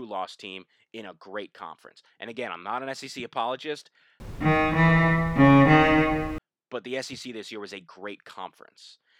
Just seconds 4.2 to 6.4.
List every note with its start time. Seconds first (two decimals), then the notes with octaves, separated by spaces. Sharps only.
4.42 D#3
4.74 E3
5.37 C#3
5.68 D#3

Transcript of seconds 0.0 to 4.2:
loss team in a great conference. And again, I'm not an SEC apologist,